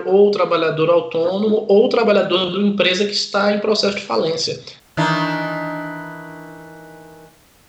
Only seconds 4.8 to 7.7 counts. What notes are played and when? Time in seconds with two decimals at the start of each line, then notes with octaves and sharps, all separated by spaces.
4.97 D#3 E3 D4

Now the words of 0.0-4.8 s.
ou trabalhador autônomo, ou trabalhador de uma empresa que está em processo de falência.